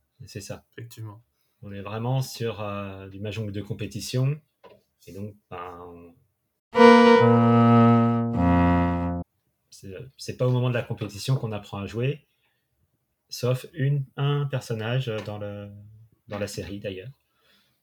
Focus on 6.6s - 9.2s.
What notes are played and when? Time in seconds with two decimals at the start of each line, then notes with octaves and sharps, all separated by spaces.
6.75 A#3 A#4 B4
7.19 A#2
8.35 F2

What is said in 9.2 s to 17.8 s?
c'est pas au moment de la compétition qu'on apprend à jouer, sauf une, un personnage dans, le, dans la série d'ailleurs.